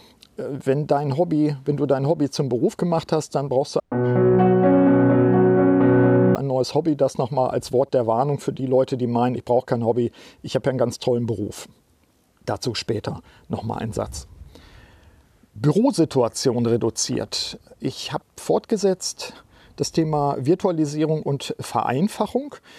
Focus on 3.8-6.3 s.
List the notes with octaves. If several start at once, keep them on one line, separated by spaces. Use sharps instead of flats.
B2
F#3
F#4
C#4
B2
F#3
F#4
C#4
B2
F#3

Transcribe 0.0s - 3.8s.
Äh, wenn dein Hobby, wenn du dein Hobby zum Beruf gemacht hast, dann brauchst du